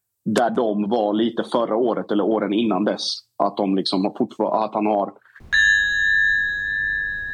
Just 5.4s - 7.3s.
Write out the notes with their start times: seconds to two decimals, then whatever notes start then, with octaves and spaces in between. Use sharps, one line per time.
5.53 G#6 A6